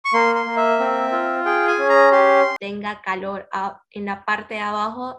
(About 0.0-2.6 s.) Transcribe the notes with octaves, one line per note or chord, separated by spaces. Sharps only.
C#6
A#3 C6
C6
A#3
E5
C4
F4
G#4 G5
G#5
C#4
A#5
G4 C6